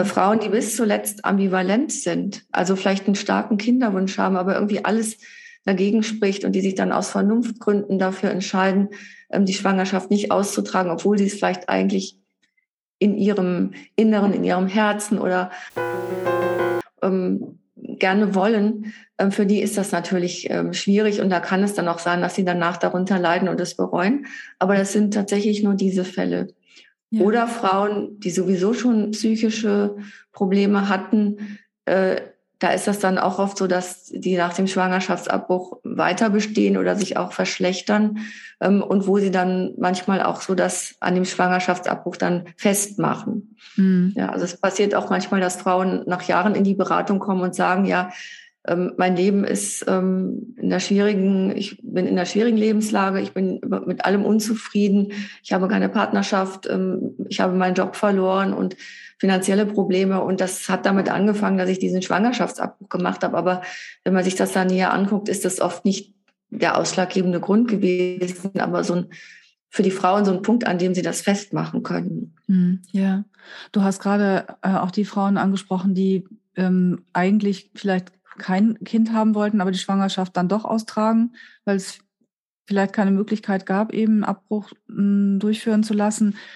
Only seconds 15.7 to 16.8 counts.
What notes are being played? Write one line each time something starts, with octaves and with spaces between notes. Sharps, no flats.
A#2 B4
F#3
F#3
A#2 C5
F#3 C5
A#2 B4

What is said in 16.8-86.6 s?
ähm, gerne wollen, ähm, für die ist das natürlich ähm, schwierig und da kann es dann auch sein, dass sie danach darunter leiden und es bereuen. Aber das sind tatsächlich nur diese Fälle. Ja. Oder Frauen, die sowieso schon psychische Probleme hatten, äh, da ist das dann auch oft so, dass die nach dem Schwangerschaftsabbruch weiter bestehen oder sich auch verschlechtern ähm, und wo sie dann manchmal auch so das an dem Schwangerschaftsabbruch dann festmachen. Mhm. Ja, also es passiert auch manchmal, dass Frauen nach Jahren in die Beratung kommen und sagen, ja, ähm, mein Leben ist ähm, in der schwierigen, ich bin in der schwierigen Lebenslage, ich bin mit allem unzufrieden, ich habe keine Partnerschaft, ähm, ich habe meinen Job verloren und finanzielle Probleme. Und das hat damit angefangen, dass ich diesen Schwangerschaftsabbruch gemacht habe. Aber wenn man sich das da näher anguckt, ist das oft nicht der ausschlaggebende Grund gewesen, aber so ein für die Frauen so ein Punkt, an dem sie das festmachen können. Hm, ja, du hast gerade äh, auch die Frauen angesprochen, die ähm, eigentlich vielleicht kein Kind haben wollten, aber die Schwangerschaft dann doch austragen, weil es vielleicht keine Möglichkeit gab, eben Abbruch mh, hm, durchführen zu lassen.